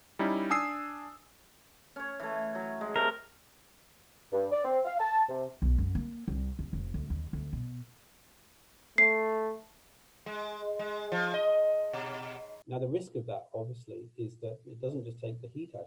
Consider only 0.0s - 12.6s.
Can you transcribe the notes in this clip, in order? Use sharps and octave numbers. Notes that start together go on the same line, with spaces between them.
G3 C#4 D#4 E4
D4 G#5 D#6 E6 C7
C#4 C#5
E3 A3
F#3
G#3
C3 A3 A#4
G2
D5
C4
F5
A5
C3
B1
F#2
A#3
C2
D#2
F1
D2
D#2
D2
B2
A3 C7
G#3
G#3
F3
D#5
B2